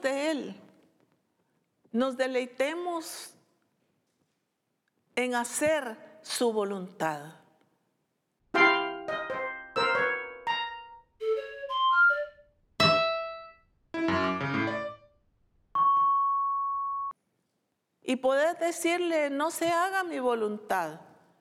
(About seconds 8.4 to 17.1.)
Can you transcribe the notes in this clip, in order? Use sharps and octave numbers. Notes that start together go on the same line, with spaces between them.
E4 G4 F5 G5 C6
D#5
C5
A#4 C5 E6
B4 C#5
A#5
A4
C#5
C6
F6
D5
E5
E4
F#2
D6
C#3
A2
D5
C#6
C#6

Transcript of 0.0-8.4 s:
de Él nos deleitemos en hacer su voluntad.